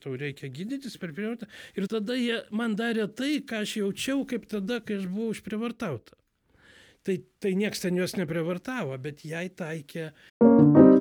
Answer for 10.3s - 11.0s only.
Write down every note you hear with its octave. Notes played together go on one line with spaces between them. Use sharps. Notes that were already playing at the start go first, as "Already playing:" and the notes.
A#3 C#4
D3
G3 C4 D#4